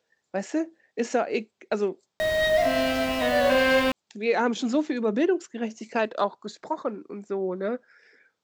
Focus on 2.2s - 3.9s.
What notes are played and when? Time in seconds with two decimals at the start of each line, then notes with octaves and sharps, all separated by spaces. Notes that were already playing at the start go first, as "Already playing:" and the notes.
Already playing: D#5
2.58 F5
2.62 C4 E5
3.20 B3 D#5
3.31 D5
3.41 C#5
3.50 C4 C5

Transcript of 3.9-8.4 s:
wir haben schon so viel über Bildungsgerechtigkeit auch gesprochen und so, ne?